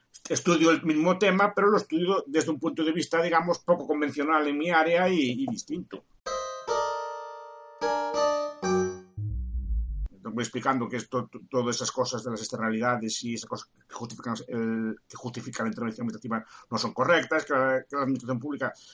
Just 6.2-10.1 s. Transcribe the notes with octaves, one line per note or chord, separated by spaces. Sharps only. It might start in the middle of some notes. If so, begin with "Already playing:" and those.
C5 D#5 E5
A4 A#4 D5 D#5
D4 A#4 G#5
D4 D5 D#5 A5
F#2 G5 D6
G#2
B1
C2
A1
G1